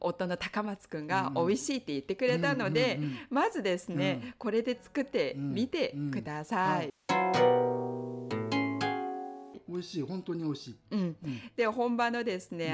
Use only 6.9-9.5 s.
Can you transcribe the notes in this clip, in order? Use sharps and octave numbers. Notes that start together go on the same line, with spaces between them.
F#3 E4 F4 C5
B2 F#4 G4 A#4 D5 F#5
A2
C#4 C6
F#4 G#4 F5 G5